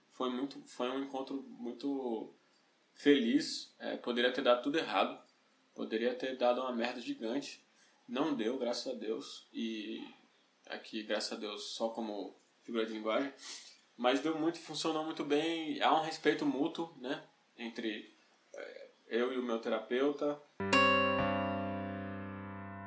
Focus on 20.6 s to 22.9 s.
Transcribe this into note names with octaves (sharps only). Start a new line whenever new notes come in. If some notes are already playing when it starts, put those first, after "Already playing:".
Already playing: G2 G3
C4 C#5
G2